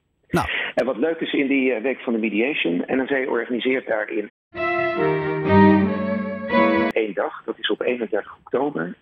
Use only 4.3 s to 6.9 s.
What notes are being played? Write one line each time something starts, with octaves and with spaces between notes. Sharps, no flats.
F4 E5
D#3 G4 A#4
G2 D#4 G4
A3 C#5
G#3 A#3 E4 B4 C#5